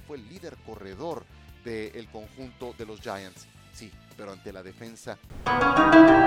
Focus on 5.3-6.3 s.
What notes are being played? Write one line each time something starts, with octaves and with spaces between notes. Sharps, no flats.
A#2 B3
C#4
G3 D#4
E4
A#2 G4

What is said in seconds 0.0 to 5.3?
fue el líder corredor del conjunto de los Giants. Sí, pero ante la defensa